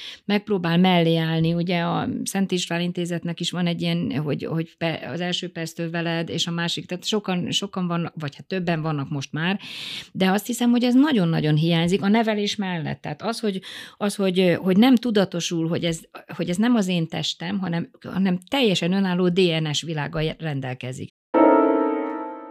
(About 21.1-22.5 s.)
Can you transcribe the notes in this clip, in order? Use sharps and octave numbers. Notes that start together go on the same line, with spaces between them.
C4 C#4 D#4 E4 A4 A#4